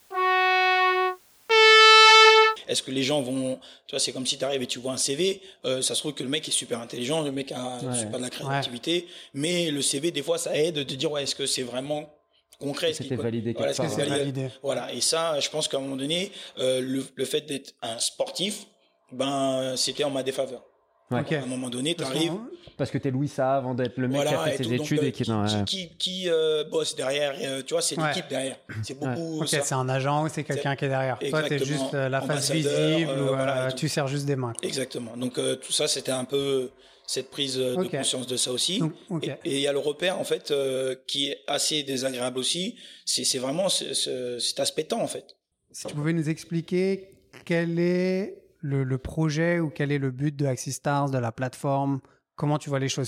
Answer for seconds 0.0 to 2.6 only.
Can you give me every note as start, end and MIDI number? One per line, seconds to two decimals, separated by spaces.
0.12 1.09 66
1.51 2.48 69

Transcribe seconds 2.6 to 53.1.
Est-ce que les gens vont, tu vois, c'est comme si tu arrives et tu vois un CV. Euh, ça se trouve que le mec est super intelligent, le mec a ouais. super de la créativité, mais le CV, des fois, ça aide de te dire, ouais, est-ce que c'est vraiment concret C'était validé. Voilà, -ce validé? voilà, et ça, je pense qu'à un moment donné, euh, le, le fait d'être un sportif, ben, c'était en ma défaveur. Okay. À un moment donné, tu arrives. Parce que t'es Louis ça avant d'être le mec qui a fait ses études et qui, qui, qui, qui, qui euh, bosse derrière. Euh, tu vois, c'est l'équipe ouais. derrière. C'est beaucoup. Ok, c'est un agent ou c'est quelqu'un qui est derrière. Toi, t'es juste euh, la face visible ou voilà, tu sers juste des mains. Exactement. Donc tout ça, c'était un peu cette prise de okay. conscience de ça aussi. Okay. Et il y a le repère en fait qui est assez désagréable aussi. C'est vraiment ce, ce, cet aspect temps en fait. Si tu pouvais nous expliquer quel est le, le, projet ou quel est le but de Axistars, de la plateforme? Comment tu vois les choses?